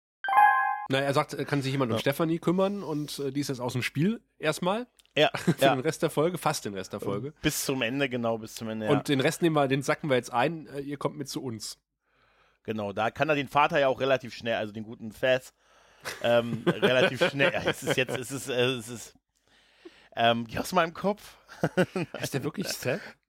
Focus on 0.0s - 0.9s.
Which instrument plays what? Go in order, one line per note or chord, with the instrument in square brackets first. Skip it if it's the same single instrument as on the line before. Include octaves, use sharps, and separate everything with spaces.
[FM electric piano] G6
G5
C6
G#5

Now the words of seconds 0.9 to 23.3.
Na, er sagt, er kann sich jemand um Stephanie kümmern und äh, die ist jetzt aus dem Spiel erstmal Ja, für ja. den Rest der Folge, fast den Rest der Folge. bis zum Ende, genau, bis zum Ende. Ja. Und den Rest nehmen wir, den sacken wir jetzt ein, äh, ihr kommt mit zu uns. Genau, da kann er den Vater ja auch relativ schnell, also den guten Faz, ähm, relativ schnell. Es ist jetzt, es ist, äh, es ist, ähm, geh aus meinem Kopf. Ist der wirklich Seth?